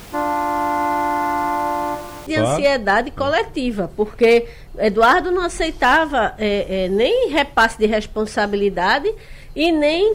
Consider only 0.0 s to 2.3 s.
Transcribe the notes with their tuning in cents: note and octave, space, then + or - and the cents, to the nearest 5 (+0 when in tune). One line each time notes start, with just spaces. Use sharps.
D4 +0 F4 +0